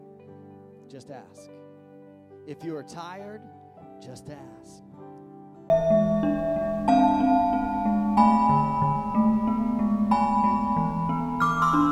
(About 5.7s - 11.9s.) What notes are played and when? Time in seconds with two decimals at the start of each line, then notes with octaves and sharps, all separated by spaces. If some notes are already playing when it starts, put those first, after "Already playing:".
Already playing: E3 E5
5.90 G#3
6.23 D4
6.56 G#3
6.88 C4 F5 A5
7.20 C4
7.53 C4
7.85 G#3
8.17 A3 G#5 B5
8.49 D3
8.82 D3
9.15 A3
9.47 B3
9.79 G#3
10.11 G#3 G#5 B5
10.44 G#3
10.76 E3
11.09 B3
11.40 E3 D6 F6
11.62 C6 E6
11.73 D4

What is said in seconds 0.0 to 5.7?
just ask. If you are tired, just ask.